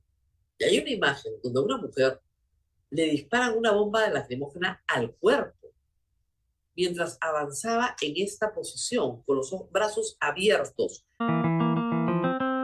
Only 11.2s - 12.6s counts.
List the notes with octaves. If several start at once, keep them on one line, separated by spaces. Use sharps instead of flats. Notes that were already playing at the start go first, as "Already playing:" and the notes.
Already playing: A#3
E3
E3
A#3
A#3
E3
F3
C4
C4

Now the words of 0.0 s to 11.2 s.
Y hay una imagen donde una mujer le disparan una bomba de lacrimógena al cuerpo mientras avanzaba en esta posición, con los brazos abiertos,